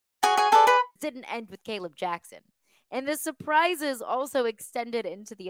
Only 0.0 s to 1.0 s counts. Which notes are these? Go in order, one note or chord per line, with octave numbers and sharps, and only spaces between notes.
F#4 G#4 C#5 G#5
G#4 G#5
G#4 A4 B4 D5 A5
B4 B5